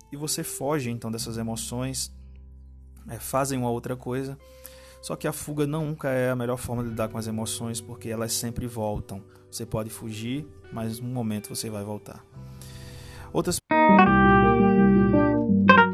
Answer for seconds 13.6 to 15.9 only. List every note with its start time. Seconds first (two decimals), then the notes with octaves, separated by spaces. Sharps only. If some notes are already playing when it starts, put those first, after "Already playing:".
13.71 A#3 D#4
13.89 G3
13.99 F#4
14.06 C2 G4
14.24 A#2
14.42 A#3
14.59 G3
14.77 C2
14.95 A#2
15.13 D4
15.31 A#3
15.49 G2
15.66 F#3 C5
15.78 A#4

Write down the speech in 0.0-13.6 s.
e você foge então dessas emoções, é, fazem uma outra coisa só que a fuga nunca é a melhor forma de lidar com as emoções, porque elas sempre voltam. Você pode fugir, mas num momento você vai voltar. Outras